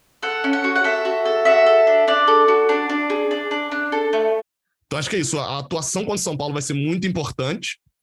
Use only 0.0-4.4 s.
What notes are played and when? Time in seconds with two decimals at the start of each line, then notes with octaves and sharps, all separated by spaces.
0.23 A4 F#5
0.44 C#4
0.53 F#5
0.64 F#4
0.76 F#5
0.84 A4 E5
1.05 F#4
1.25 A4
1.45 F#4 E5
1.66 A4
1.87 D4
2.07 D4 D5
2.28 A4
2.48 F#4
2.69 D4
2.89 D4
3.10 G#4
3.31 D4
3.51 D4
3.71 D4
3.92 A4
4.13 A3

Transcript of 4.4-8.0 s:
Então, acho que é isso. A atuação contra o São Paulo vai ser muito importante